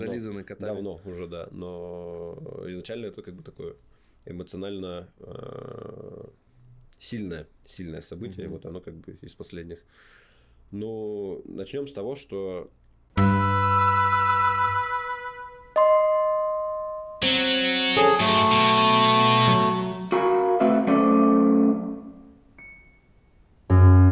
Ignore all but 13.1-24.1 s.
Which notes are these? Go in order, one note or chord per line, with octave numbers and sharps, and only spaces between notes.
G2 B4 E6
D#5 C6
F#3 C4
C#4 G#4 A4
G#2 F#3 A3
B2
F#3
F#4 A#4 F5 G#5 A#5 B5
A3 C4 F#4 B4 E5
F#3 A3 C#4 A4 C5 D5
C#7
F#2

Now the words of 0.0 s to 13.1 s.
зализаны котами. Давно уже, да, но изначально это как бы такое эмоционально э, сильное, сильное событие, Мгм. вот оно как бы из последних. Ну, начнем с того, что